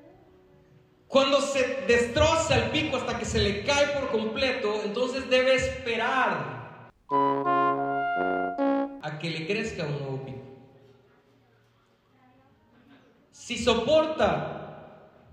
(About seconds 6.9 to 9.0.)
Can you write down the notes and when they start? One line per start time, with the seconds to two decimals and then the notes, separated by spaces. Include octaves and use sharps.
7.11 C#3 B5
7.45 C#3 F4
7.79 F5
8.17 F#2
8.59 C#4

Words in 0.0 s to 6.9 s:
Cuando se destroza el pico hasta que se le cae por completo, entonces debe esperar